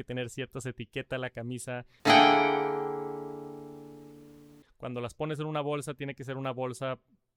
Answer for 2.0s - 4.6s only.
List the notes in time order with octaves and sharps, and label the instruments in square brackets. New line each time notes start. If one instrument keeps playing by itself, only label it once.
[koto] D3 A#3 E4 G#4 F#5 G5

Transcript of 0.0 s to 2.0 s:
tener ciertas etiquetas la camisa.